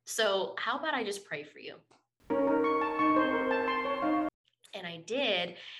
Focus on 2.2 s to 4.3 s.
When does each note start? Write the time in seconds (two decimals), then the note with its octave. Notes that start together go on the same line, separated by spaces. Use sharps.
2.30 C#4 A#4
2.46 D#4 A#4
2.64 C#6
2.81 A5
2.99 D#4 C#6
3.10 D#4
3.16 C4 C5
3.33 A#4
3.51 A5
3.68 C6
3.85 C#5
4.02 D#4 F5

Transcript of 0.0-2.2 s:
So how about I just pray for you?